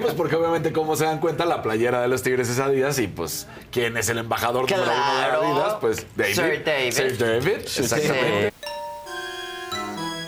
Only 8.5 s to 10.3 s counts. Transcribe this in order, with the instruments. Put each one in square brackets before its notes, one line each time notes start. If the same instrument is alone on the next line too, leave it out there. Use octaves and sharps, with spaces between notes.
[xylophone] D5 A#5
[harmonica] F4 F#4 [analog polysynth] G6 G#6
[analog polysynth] G#2 [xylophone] E6 B6
[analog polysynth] E3 G#6 [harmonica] B4